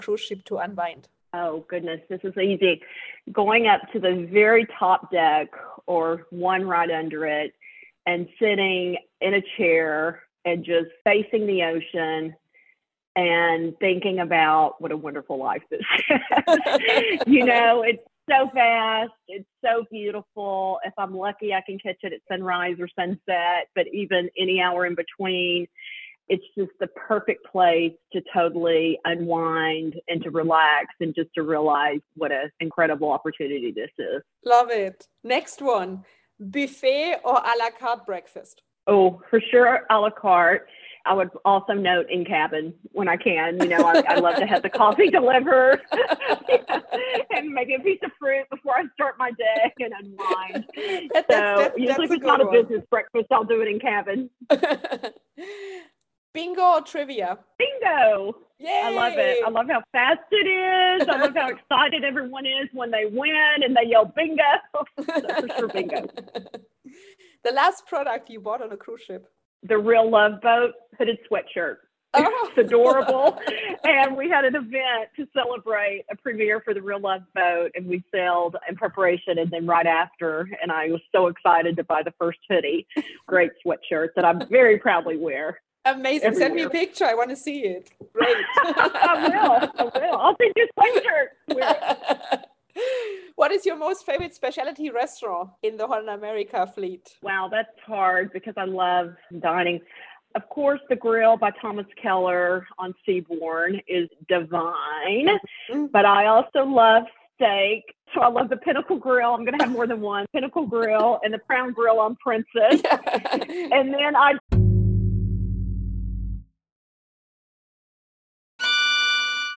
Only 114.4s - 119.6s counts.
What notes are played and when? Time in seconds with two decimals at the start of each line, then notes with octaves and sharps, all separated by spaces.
114.52 G#1 F#2
118.60 D6 F#6